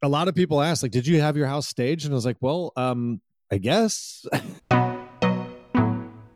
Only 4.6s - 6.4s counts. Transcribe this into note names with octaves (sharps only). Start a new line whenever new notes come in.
B2 F#3 B3 D#5
B2 F#3 B3 D#5
A2 F#3 B3